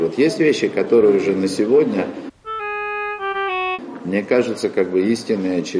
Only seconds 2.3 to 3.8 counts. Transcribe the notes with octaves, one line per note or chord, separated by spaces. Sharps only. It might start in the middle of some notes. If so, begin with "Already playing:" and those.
A4
G#4
G4
G4
F#4